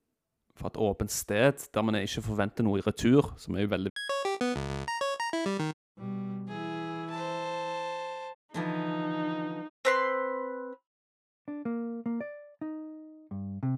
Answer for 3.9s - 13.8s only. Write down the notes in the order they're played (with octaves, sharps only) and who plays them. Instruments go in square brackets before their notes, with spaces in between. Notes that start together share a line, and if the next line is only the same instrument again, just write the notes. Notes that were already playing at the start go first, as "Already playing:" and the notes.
[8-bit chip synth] G#6
C#5
G4
B3
C#2
C#2
A#5
C#5
A#5
E4
G3
D#3
[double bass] B2 G3
[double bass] E3 E4 [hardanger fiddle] G#4
[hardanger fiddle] C5 A5
[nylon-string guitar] D3 E3 F3 [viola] D#4
[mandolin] C4 B4 C6
[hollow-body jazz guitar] D4
A#3
A#3
D5
D#4
G2
C3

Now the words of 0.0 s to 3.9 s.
fra et åpent sted, der man ikke forventer noe i retur, som er jo veldig